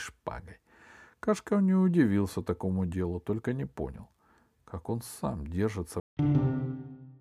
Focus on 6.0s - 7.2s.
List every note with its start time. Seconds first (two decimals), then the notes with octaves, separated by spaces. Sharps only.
6.19 D3
6.35 C3